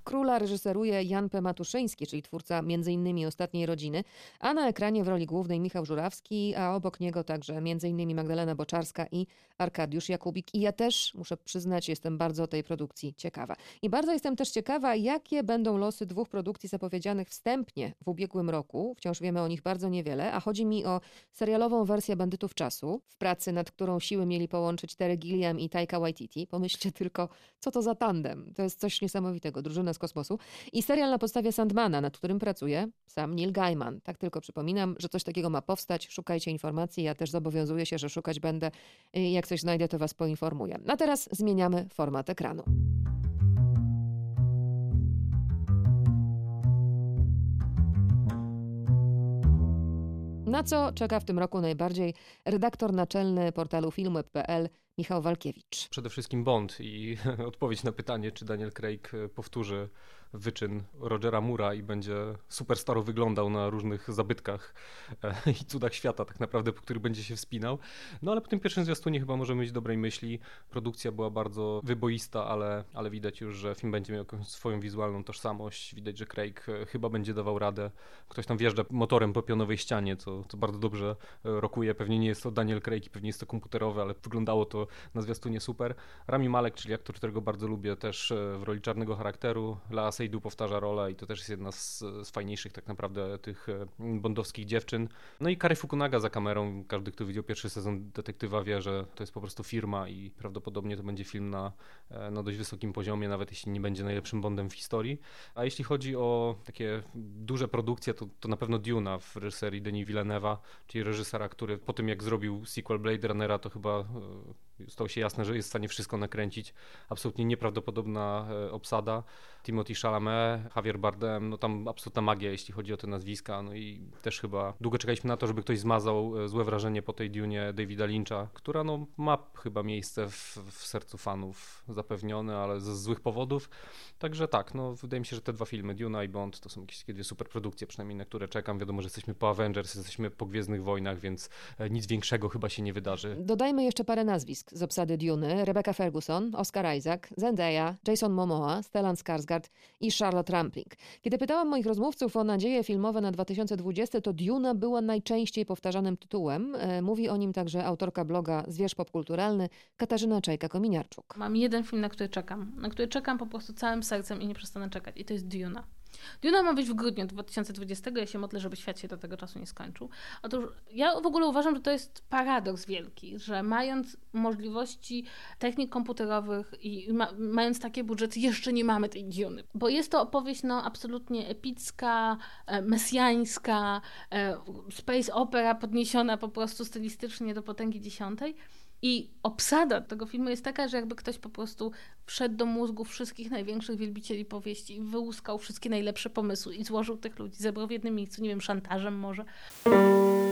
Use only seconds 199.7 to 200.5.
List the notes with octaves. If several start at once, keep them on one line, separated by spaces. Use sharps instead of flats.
A#3
G3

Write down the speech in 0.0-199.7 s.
Króla reżyseruje Jan P. Matuszyński, czyli twórca m.in. Ostatniej Rodziny, a na ekranie w roli głównej Michał Żurawski, a obok niego także m.in. Magdalena Boczarska i Arkadiusz Jakubik. I ja też, muszę przyznać, jestem bardzo tej produkcji ciekawa. I bardzo jestem też ciekawa, jakie będą losy dwóch produkcji zapowiedzianych wstępnie w ubiegłym roku. Wciąż wiemy o nich bardzo niewiele, a chodzi mi o serialową wersję Bandytów Czasu, w pracy nad którą siły mieli połączyć Terry Gilliam i Taika Waititi. Pomyślcie tylko, co to za tandem to jest coś niesamowitego, drużyna z kosmosu. I serial na podstawie Sandmana, nad którym pracuje sam Neil Gaiman. Tak tylko przypominam, że coś takiego ma powstać. Szukajcie informacji. Ja też zobowiązuję się, że szukać będę. Jak coś znajdę, to was poinformuję. A teraz zmieniamy format ekranu. Na co czeka w tym roku najbardziej redaktor naczelny portalu filmu.pl Michał Walkiewicz. Przede wszystkim Bond i odpowiedź na pytanie, czy Daniel Craig e, powtórzy wyczyn Rogera Mura i będzie superstaro wyglądał na różnych zabytkach e, i cudach świata tak naprawdę, po których będzie się wspinał. No ale po tym pierwszym zwiastunie chyba możemy mieć dobrej myśli. Produkcja była bardzo wyboista, ale, ale widać już, że film będzie miał jakąś swoją wizualną tożsamość. Widać, że Craig e, chyba będzie dawał radę. Ktoś tam wjeżdża motorem po pionowej ścianie, co, co bardzo dobrze rokuje. Pewnie nie jest to Daniel Craig i pewnie jest to komputerowe, ale wyglądało to na zwiastunie super. Rami Malek, czyli aktor, którego bardzo lubię, też e, w roli czarnego charakteru. Lea Seydoux powtarza rolę i to też jest jedna z, z fajniejszych tak naprawdę tych e, bondowskich dziewczyn. No i Kary Fukunaga za kamerą. Każdy, kto widział pierwszy sezon Detektywa wie, że to jest po prostu firma i prawdopodobnie to będzie film na, e, na dość wysokim poziomie, nawet jeśli nie będzie najlepszym Bondem w historii. A jeśli chodzi o takie duże produkcje, to, to na pewno Duna w reżyserii Denis Villeneuve'a, czyli reżysera, który po tym jak zrobił sequel Blade Runnera, to chyba stało się jasne, że jest w stanie wszystko nakręcić. Absolutnie nieprawdopodobna e, obsada. Timothy Chalamet, Javier Bardem, no tam absolutna magia, jeśli chodzi o te nazwiska. No i też chyba długo czekaliśmy na to, żeby ktoś zmazał e, złe wrażenie po tej Dune Davida Lyncha, która no ma chyba miejsce w, w sercu fanów zapewnione, ale ze złych powodów. Także tak, no wydaje mi się, że te dwa filmy, Duna i Bond, to są jakieś takie dwie super produkcje, przynajmniej na które czekam. Wiadomo, że jesteśmy po Avengers, jesteśmy po Gwiezdnych Wojnach, więc e, nic większego chyba się nie wydarzy. Dodajmy jeszcze parę nazwisk z obsady Dune, Rebecca Ferguson, Oscar Isaac, Zendaya, Jason Momoa, Stellan Skarsgård i Charlotte Rampling. Kiedy pytałam moich rozmówców o nadzieje filmowe na 2020, to Duna była najczęściej powtarzanym tytułem. E, mówi o nim także autorka bloga Zwierz Popkulturalny Katarzyna Czajka-Kominiarczuk. Mam jeden film, na który czekam, na który czekam po prostu całym sercem i nie przestanę czekać i to jest Duna. Duna ma być w grudniu 2020. Ja się modlę, żeby świat się do tego czasu nie skończył. Otóż ja w ogóle uważam, że to jest paradoks wielki, że mając możliwości technik komputerowych i ma, mając takie budżety, jeszcze nie mamy tej Duny. Bo jest to opowieść no, absolutnie epicka, e, mesjańska, e, space opera podniesiona po prostu stylistycznie do potęgi dziesiątej. I obsada tego filmu jest taka, że jakby ktoś po prostu wszedł do mózgu wszystkich największych wielbicieli powieści i wyłuskał wszystkie najlepsze pomysły i złożył tych ludzi, zebrał w jednym miejscu, nie wiem, szantażem może